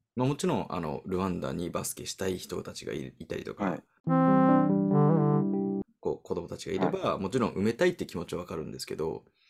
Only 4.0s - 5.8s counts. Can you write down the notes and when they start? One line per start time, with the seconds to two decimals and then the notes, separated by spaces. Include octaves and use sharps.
4.07 E3 C4
4.28 G3
4.49 D4
4.69 G3
4.91 D3 G3
5.10 E3 E4
5.19 D3
5.33 G3
5.53 G4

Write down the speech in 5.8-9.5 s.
こう、子供たちがいれば、もちろん埋めたいって気持ちはわかるんですけど、